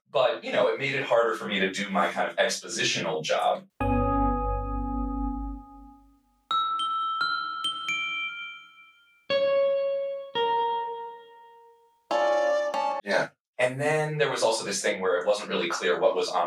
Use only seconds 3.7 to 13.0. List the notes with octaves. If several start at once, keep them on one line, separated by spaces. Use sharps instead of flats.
G1 B3 C#4 G#5 D#6
E6
G7
F6
G7
D7
C#5
A#4
C#4 F4 A4 D5
C#4 A5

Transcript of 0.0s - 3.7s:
but you know, it made it harder for me to do my kind of expositional job.